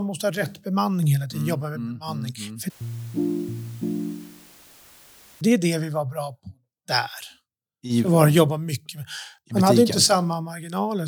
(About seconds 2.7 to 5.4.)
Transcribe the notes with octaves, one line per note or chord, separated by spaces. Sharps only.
A#2
F3 A3 D4 F4
A#2
F3 A3 D4 F4